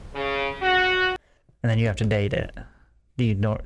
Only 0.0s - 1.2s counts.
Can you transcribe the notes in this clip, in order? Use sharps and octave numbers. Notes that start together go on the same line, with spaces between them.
C#3
F#4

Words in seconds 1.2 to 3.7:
and then you have to date it? Do you know?